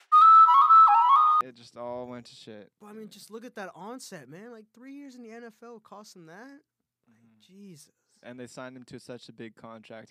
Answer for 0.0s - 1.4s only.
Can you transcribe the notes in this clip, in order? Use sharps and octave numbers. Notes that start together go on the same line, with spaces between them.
D#6
E6
B5
C#6
D#6
E6
G#5
A#5
B5
C#6
D#6